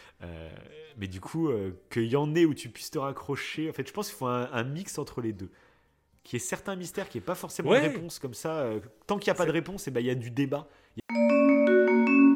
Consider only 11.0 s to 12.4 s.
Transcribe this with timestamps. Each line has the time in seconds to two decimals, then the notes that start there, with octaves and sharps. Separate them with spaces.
11.10 A#3
11.15 D5
11.29 C#4 D5
11.49 A#3
11.67 F#4
11.87 A#3
12.07 C#4